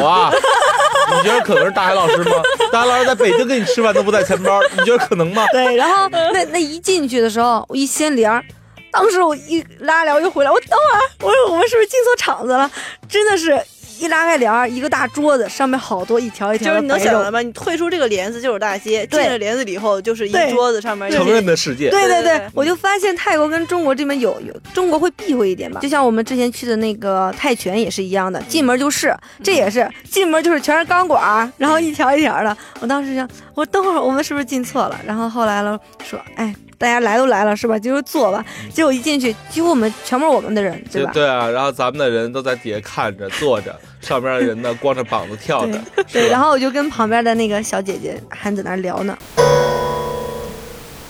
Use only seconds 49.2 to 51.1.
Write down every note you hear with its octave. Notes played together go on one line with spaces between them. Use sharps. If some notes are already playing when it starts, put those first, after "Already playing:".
D2 A#3 C#4 B4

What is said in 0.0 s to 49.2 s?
哇，你觉得可能是大海老师吗？大海老师在北京跟你吃饭都不带钱包，你觉得可能吗？对，然后那那一进去的时候，我一掀帘当时我一拉帘又回来，我等会儿，我说我们是不是进错场子了？真的是。一拉开帘儿，一个大桌子，上面好多一条一条就是你能想到吗？你退出这个帘子就是大街，进了帘子里以后就是一桌子上面成人的世界。对对对，我就发现泰国跟中国这边有有中国会避讳一点吧，就像我们之前去的那个泰拳也是一样的，进门就是，这也是进门就是全是钢管，然后一条一条的。我当时想，我等会儿我们是不是进错了？然后后来了说，哎。大家来都来了是吧？就是坐吧。结果一进去，几乎我们全部是我们的人，对吧？对啊，然后咱们的人都在底下看着、坐着， 上边的人呢光着膀子跳着。对，然后我就跟旁边的那个小姐姐还在那聊呢。